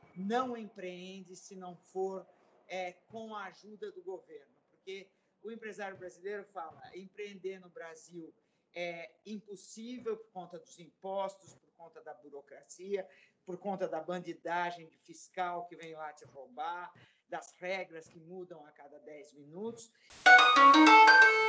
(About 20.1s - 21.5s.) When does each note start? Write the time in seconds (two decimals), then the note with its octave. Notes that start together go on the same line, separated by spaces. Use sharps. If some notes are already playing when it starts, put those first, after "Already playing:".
20.26 F#5
20.38 D#6
20.56 C#4
20.74 D#4
20.86 A4
21.07 G6
21.22 A4